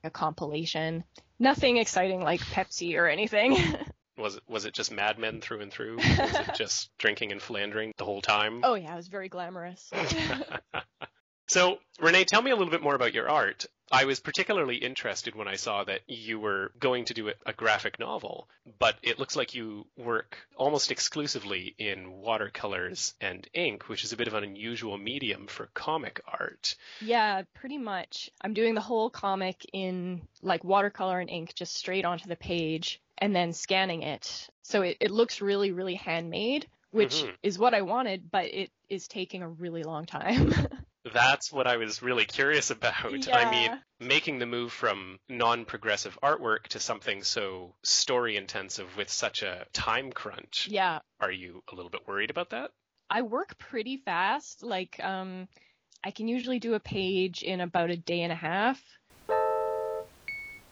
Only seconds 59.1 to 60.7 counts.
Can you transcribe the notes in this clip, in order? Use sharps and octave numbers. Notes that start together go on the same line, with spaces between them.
A4 C5 D#5 A5 E6
C#7